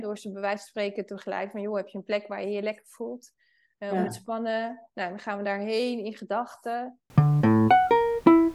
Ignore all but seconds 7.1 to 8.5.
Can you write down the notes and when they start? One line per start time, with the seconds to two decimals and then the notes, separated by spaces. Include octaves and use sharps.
7.18 D3
7.43 A2
7.71 F#5
7.91 A#4
8.27 E4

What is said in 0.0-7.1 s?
Door ze bij wijze van spreken te begeleiden van... joh, heb je een plek waar je je lekker voelt? Uh, ja. Ontspannen. Nou, dan gaan we daarheen in gedachten.